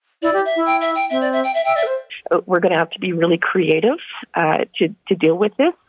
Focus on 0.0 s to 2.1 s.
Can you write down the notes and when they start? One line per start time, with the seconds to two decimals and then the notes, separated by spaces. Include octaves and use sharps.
0.22 E4 D5
0.33 G4
0.45 E5
0.56 E4
0.66 G5
0.81 E5
0.95 G5
1.10 C4 E5
1.21 D5
1.33 E5
1.44 G5
1.54 E5
1.65 E5 G5
1.76 D5 E5
1.83 A4
1.87 C5